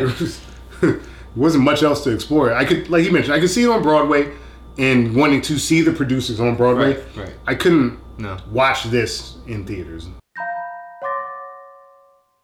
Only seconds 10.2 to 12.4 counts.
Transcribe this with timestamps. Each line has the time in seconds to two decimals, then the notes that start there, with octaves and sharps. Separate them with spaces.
10.36 F5 A#5 B5 G6 A#6
11.02 C#5 F#5 C6 D6 A6 A#6